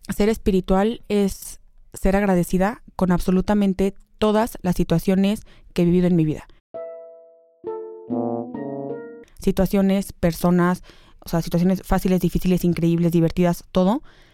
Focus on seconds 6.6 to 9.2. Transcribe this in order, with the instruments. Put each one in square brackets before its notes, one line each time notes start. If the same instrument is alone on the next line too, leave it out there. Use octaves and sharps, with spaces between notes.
[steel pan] B4 E5
F4 A4
[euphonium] A#2 [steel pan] B3 C4 E4
[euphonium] C#3 [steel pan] A3 D4 A#5
[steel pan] A#4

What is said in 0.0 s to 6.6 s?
ser espiritual es ser agradecida con absolutamente todas las situaciones que he vivido en mi vida.